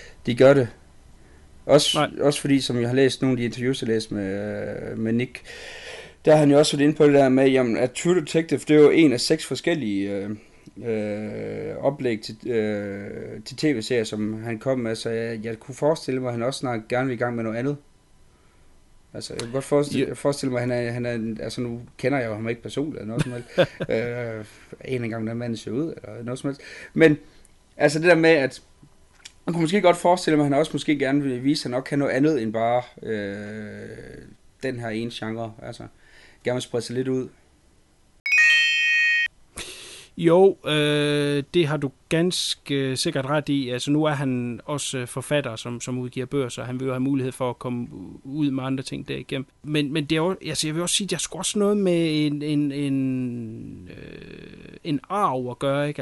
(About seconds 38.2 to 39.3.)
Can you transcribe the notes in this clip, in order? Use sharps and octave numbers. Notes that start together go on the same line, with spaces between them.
C#7
D#7
A#6
E7
G7